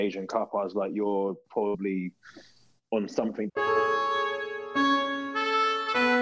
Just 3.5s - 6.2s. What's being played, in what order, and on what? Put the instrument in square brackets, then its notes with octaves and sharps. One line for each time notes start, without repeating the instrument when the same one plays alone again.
[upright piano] G#4 [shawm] C#5
[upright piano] A4
G#4
[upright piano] C#4 [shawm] C#5
[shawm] A4
A4
[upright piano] B3 [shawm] B4